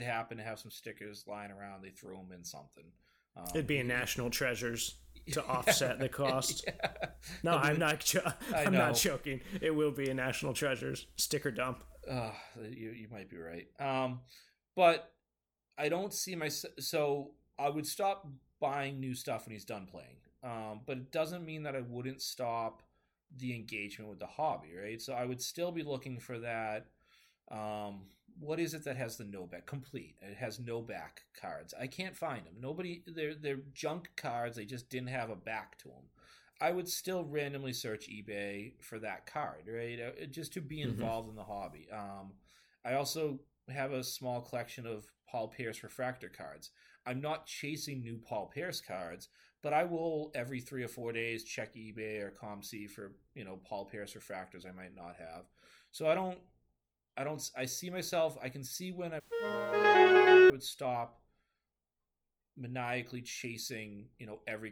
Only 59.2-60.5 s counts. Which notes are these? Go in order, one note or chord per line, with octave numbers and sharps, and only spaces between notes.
A#4
A#2 G#3
A#2 G#3 G#4
G#4
F#4
A#2 G#3 F#4
G#4
F#4